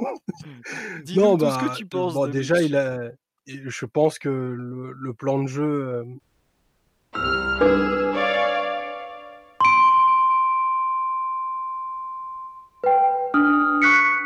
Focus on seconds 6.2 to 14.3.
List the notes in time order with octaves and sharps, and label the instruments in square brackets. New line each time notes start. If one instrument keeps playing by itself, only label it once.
[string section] C2 F6 [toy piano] E6
[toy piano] D4 B4 D6 [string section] G#4 E6
[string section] C#5 D5 F5
[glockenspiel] C6 D7
[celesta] B4 G5
D4 D#6 F6
C#6 F#6 B6 C#7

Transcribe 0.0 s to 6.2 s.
Dis-nous bah, ce que tu penses. Bon, déjà, il a je pense que le, plan de jeu, euh,